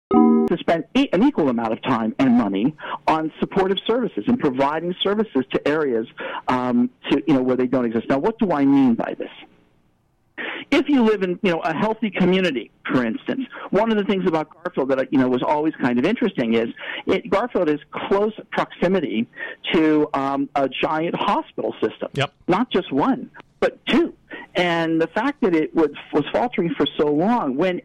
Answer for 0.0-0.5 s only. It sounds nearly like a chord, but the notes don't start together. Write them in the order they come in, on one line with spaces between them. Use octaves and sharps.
G4 A#3 D#4